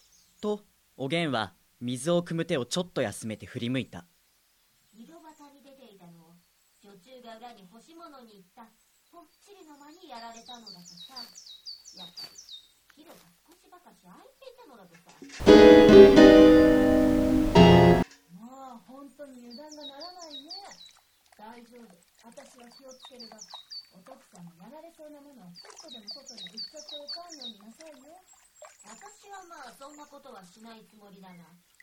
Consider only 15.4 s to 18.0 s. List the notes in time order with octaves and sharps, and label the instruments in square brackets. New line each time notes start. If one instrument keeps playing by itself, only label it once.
[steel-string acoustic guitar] A3 A#3 D4 D#4 G#4 B4
G#3 C4 C#4 G4
G#3 C4 D#4 B4 D5 D#5
F2 B2 F3 G#4 E5 A#5